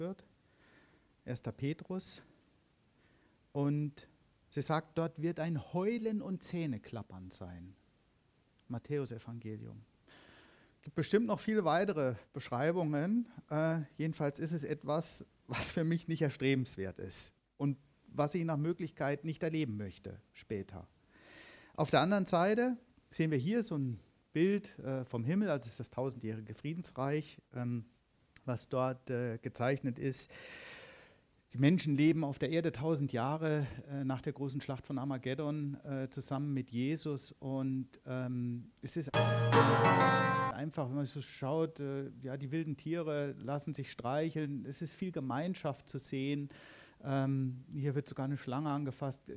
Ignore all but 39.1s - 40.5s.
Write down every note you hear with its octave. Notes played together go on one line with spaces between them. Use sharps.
A#2 G#3 G#5
C#3 E3 G3 A#3 C4 C#4
F#3 F#4 E5
C4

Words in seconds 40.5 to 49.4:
einfach, wenn man so schaut, äh, ja, die wilden Tiere lassen sich streicheln. Es ist viel Gemeinschaft zu sehen. Ähm, hier wird sogar eine Schlange angefasst.